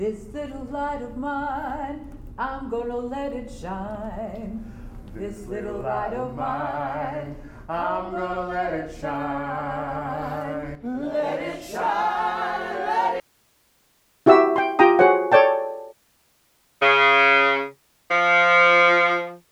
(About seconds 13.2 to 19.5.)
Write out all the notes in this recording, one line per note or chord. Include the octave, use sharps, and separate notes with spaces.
E4 F#4 G4 E5 E6
G5 C6
F4 G4 G5 A#5 D#6
F#4 G#4 C5 C#5 F#5
A4 C#5 D5 G5 A5
C#3
F3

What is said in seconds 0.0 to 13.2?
This little light of mine, I'm gonna let it shine. This little light of mine, I'm gonna let it shine. let it shine, let